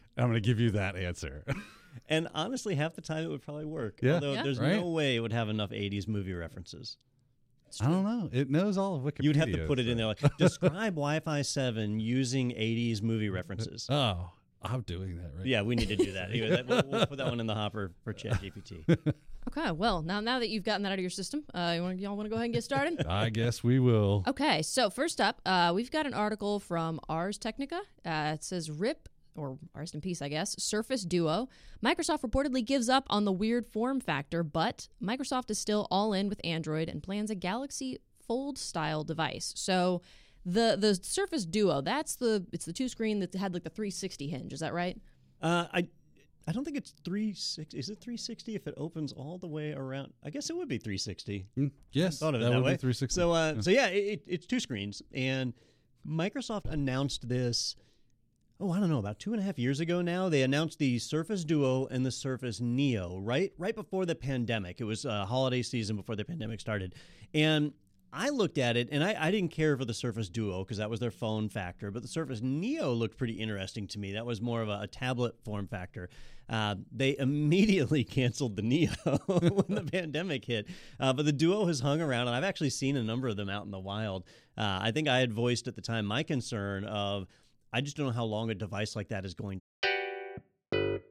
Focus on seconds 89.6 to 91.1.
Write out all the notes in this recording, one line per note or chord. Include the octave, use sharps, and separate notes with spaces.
F#4 G4 B4 D5 F#5 G5
G1 B4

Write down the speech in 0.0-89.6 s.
I'm gonna give you that answer. and honestly, half the time it would probably work. Yeah. Although Yeah. there's Right. no way it would have enough 80s movie references. I don't know. It knows all of Wikipedia. You'd have to put it in there like describe Wi-Fi 7 using 80s movie references. Oh, I'm doing that right. Yeah, we need to do that. Anyway, that we'll, we'll put that one in the hopper for ChatGPT. Okay, well, now now that you've gotten that out of your system, uh, you wanna, y'all want to go ahead and get started? I guess we will. Okay, so first up, uh, we've got an article from Ars Technica. Uh, it says RIP, or Rest in Peace, I guess, Surface Duo. Microsoft reportedly gives up on the weird form factor, but Microsoft is still all in with Android and plans a Galaxy Fold style device. So the the Surface Duo, that's the it's the two screen that had like the 360 hinge. Is that right? Uh, I I don't think it's 360. Is it 360 if it opens all the way around? I guess it would be 360. Mm, Yes, thought of it that that, would way. be 360. So, uh, so yeah, it, it's two screens, and Microsoft announced this. Oh, I don't know, about two and a half years ago now. They announced the Surface Duo and the Surface Neo, right, right before the pandemic. It was uh, holiday season before the pandemic started, and I looked at it and I, I didn't care for the Surface Duo because that was their phone factor, but the Surface Neo looked pretty interesting to me. That was more of a, a tablet form factor. Uh, they immediately canceled the Neo when the pandemic hit, uh, but the Duo has hung around, and I've actually seen a number of them out in the wild. Uh, I think I had voiced at the time my concern of. I just don't know how long a device like that is going